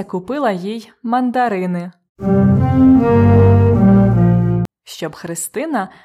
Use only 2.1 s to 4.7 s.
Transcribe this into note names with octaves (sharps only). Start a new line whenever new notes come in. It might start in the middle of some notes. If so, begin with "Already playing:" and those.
G1 F2 C3 G3
C4
G1 G2 A#3
A#1 A#2 G3
F3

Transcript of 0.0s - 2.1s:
купила їй мандарини,